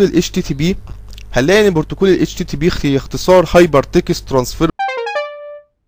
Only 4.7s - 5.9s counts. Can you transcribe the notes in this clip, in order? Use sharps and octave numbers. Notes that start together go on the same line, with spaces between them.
G5
C5
A#4
G#5
D5